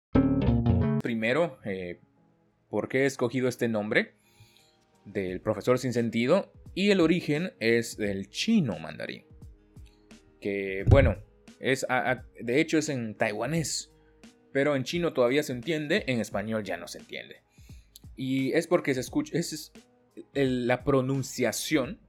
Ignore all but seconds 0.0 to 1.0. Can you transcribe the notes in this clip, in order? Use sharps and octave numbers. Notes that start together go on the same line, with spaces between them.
D1 C4 C#4
C2 A#2
F2 A#2
C#3 A3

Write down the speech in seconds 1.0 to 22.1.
primero eh, por qué he escogido este nombre del profesor sin sentido y el origen es del chino mandarín. Que bueno, es de hecho es en taiwanés, pero en chino todavía se entiende, en español ya no se entiende. Y es porque se escucha, es, la pronunciación